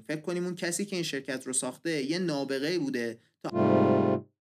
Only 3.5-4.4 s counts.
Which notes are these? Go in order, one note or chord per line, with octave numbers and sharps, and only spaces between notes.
G#2 C3 G3 A3 F4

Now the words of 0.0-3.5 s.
فکر کنیم اون کسی که این شرکت رو ساخته یه نابغه بوده تا